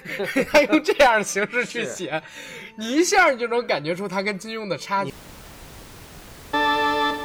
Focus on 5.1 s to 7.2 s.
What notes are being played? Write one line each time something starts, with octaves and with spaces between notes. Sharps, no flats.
D4 A4 A5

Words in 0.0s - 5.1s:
是 他用这样的形式去写，你一下你就能感觉出他跟金庸的差距。